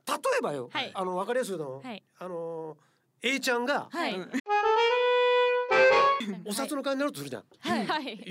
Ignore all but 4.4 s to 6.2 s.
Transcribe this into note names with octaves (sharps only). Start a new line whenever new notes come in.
G#4
A4
A#4
B4
G4 A4 C5
G#4 A#4 C#5